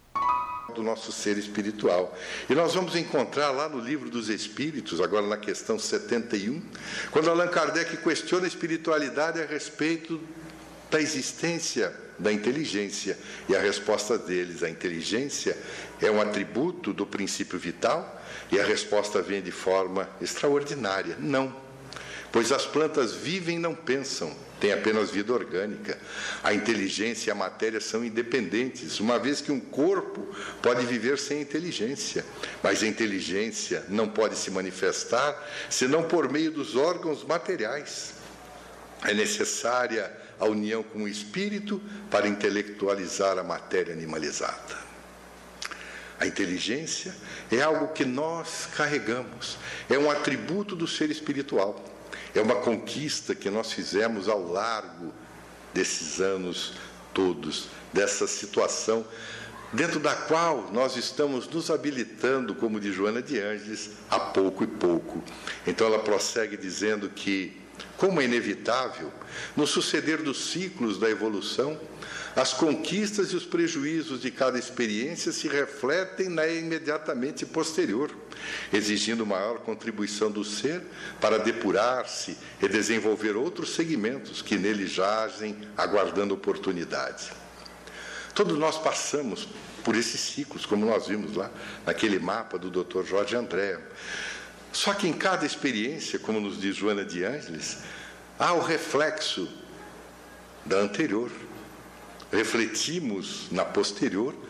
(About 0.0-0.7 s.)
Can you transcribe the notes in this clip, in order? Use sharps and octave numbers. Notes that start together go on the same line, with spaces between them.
C#6
B5
D#6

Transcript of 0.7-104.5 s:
do nosso ser espiritual. E nós vamos encontrar lá no livro dos Espíritos, agora na questão 71, quando Allan Kardec questiona a espiritualidade a respeito da existência da inteligência. E a resposta deles, a inteligência é um atributo do princípio vital, e a resposta vem de forma extraordinária: não. Pois as plantas vivem e não pensam tem apenas vida orgânica. A inteligência e a matéria são independentes, uma vez que um corpo pode viver sem inteligência, mas a inteligência não pode se manifestar senão por meio dos órgãos materiais. É necessária a união com o espírito para intelectualizar a matéria animalizada. A inteligência é algo que nós carregamos, é um atributo do ser espiritual. É uma conquista que nós fizemos ao largo desses anos todos, dessa situação dentro da qual nós estamos nos habilitando, como de Joana de Ângeles, a pouco e pouco. Então ela prossegue dizendo que, como é inevitável, no suceder dos ciclos da evolução, as conquistas e os prejuízos de cada experiência se refletem na imediatamente posterior, exigindo maior contribuição do ser para depurar-se e desenvolver outros segmentos que nele jazem, aguardando oportunidade. Todos nós passamos por esses ciclos, como nós vimos lá naquele mapa do Dr. Jorge André. Só que em cada experiência, como nos diz Joana de Ângeles, há o reflexo da anterior refletimos na posterior